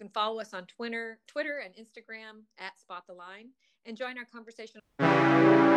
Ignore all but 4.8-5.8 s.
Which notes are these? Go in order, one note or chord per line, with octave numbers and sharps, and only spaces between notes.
C#3 E3 G3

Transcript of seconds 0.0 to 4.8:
can follow us on Twitter, Twitter and Instagram at Spot the Line, and join our conversation